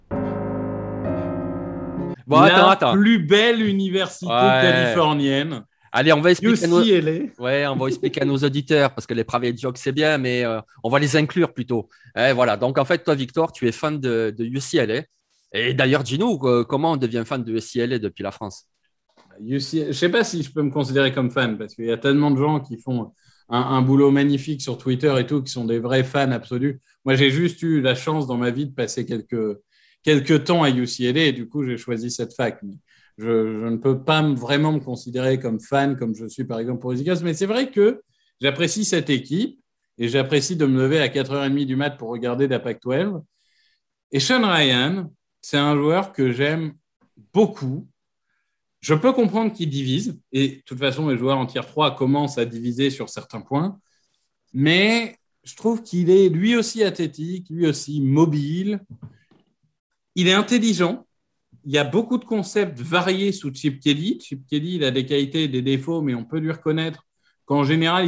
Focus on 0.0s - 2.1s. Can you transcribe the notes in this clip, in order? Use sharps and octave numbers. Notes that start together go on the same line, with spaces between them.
G#1 G#2 F#3 C4
G#1 F#2 F3 C4 D#5
C#3 F3